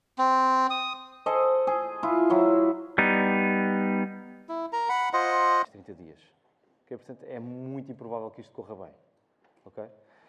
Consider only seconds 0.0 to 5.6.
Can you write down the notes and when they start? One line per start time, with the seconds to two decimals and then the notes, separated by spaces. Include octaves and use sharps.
0.18 C4
0.70 D#6
1.26 G#4 A4 C5 D#5
1.67 G#4
2.03 E4 F4
2.30 F#3 E4
2.98 G3 B3 D#4
4.49 E4
4.73 A#4 A#5
4.89 F#5 B5
5.13 F4 C5 D#5 F#5